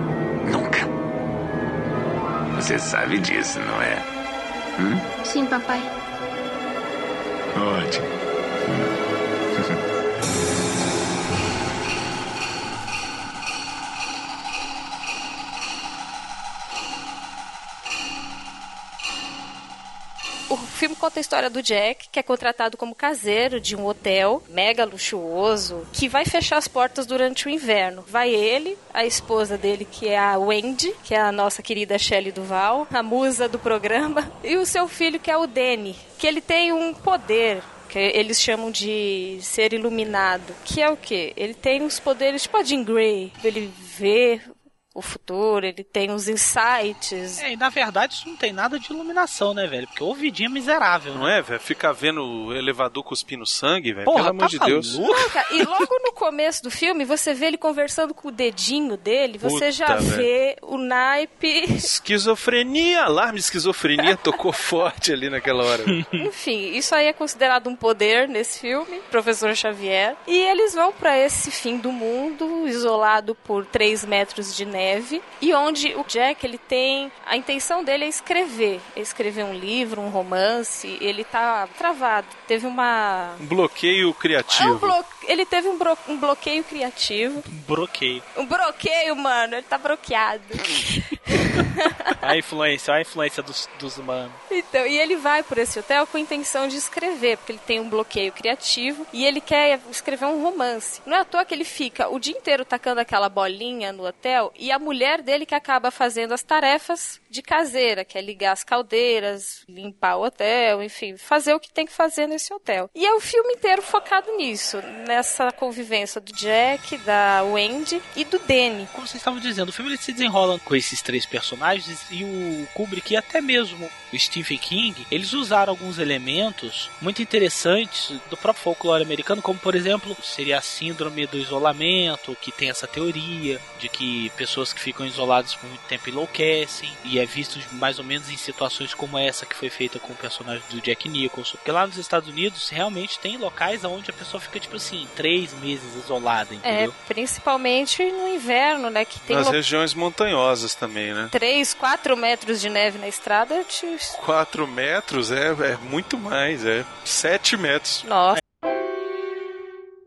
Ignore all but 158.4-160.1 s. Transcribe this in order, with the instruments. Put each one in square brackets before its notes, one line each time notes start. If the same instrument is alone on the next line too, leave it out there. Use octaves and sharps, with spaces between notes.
[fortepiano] E4 C5 G5 [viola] F#4 G4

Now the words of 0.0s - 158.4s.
Nunca. Você sabe disso, não é? Hum? Sim, papai. Ótimo. Filme conta a história do Jack, que é contratado como caseiro de um hotel mega luxuoso, que vai fechar as portas durante o inverno. Vai ele, a esposa dele, que é a Wendy, que é a nossa querida Shelley Duval, a musa do programa, e o seu filho, que é o Danny, que ele tem um poder que eles chamam de ser iluminado, que é o quê? Ele tem os poderes tipo a Jean Grey, ele vê o futuro, ele tem os insights. É, e na verdade isso não tem nada de iluminação, né, velho? Porque o vidinho é miserável, Não é, velho? Ficar vendo o elevador cuspindo sangue, velho. Porra, Pelo amor tá de Deus. e logo no começo do filme, você vê ele conversando com o dedinho dele, você Puta, já velho. vê o naipe. Esquizofrenia, alarme de esquizofrenia tocou forte ali naquela hora. Enfim, isso aí é considerado um poder nesse filme, Professor Xavier. E eles vão pra esse fim do mundo, isolado por 3 metros de neve, e onde o Jack, ele tem. A intenção dele é escrever. É escrever um livro, um romance. Ele tá travado. Teve uma. Um bloqueio É um criativo. blo... Ele teve um, bro- um bloqueio criativo. Bloqueio. Um bloqueio, mano. Ele tá bloqueado. A influência, a influência dos, dos humanos. Então, e ele vai por esse hotel com a intenção de escrever, porque ele tem um bloqueio criativo e ele quer escrever um romance. Não é à toa que ele fica o dia inteiro tacando aquela bolinha no hotel e a mulher dele que acaba fazendo as tarefas de caseira, que é ligar as caldeiras, limpar o hotel, enfim, fazer o que tem que fazer nesse hotel. E é o filme inteiro focado nisso, nessa convivência do Jack, da Wendy e do Danny. Como vocês estavam dizendo, o filme ele se desenrola com esses três personagens e o Kubrick e até mesmo o Stephen King, eles usaram alguns elementos muito interessantes do próprio folclore americano, como por exemplo, seria a síndrome do isolamento, que tem essa teoria de que pessoas que ficam isoladas por muito tempo enlouquecem, e é visto mais ou menos em situações como essa que foi feita com o personagem do Jack Nicholson. Porque lá nos Estados Unidos realmente tem locais onde a pessoa fica tipo assim, três meses isolada, É, entendeu? principalmente no inverno, né, que tem Nas lo- regiões montanhosas também, né? 3, 4 metros de neve na estrada, te... 4 metros é, é muito mais, é 7 metros. nossa.